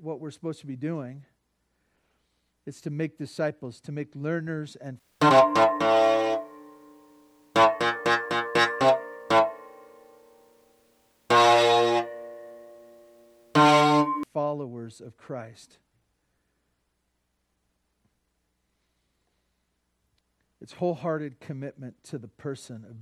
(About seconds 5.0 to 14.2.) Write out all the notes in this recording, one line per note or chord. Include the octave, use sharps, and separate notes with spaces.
D3
C3
A2
A2
A2
A#2
A#2
A#2
A#2
C3
A2
A#2
D3